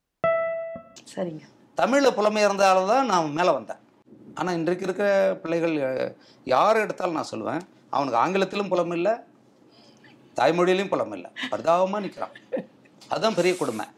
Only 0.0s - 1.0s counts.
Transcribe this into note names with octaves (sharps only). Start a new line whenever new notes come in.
E5